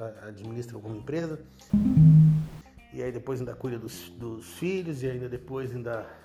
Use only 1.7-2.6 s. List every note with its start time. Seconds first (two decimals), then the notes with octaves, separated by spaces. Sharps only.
1.73 G#3
1.85 C4
1.97 D#3